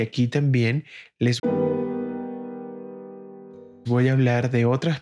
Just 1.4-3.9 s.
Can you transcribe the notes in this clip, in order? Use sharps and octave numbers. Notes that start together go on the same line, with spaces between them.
D#3 G3 B3 B4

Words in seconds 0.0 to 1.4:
aquí también les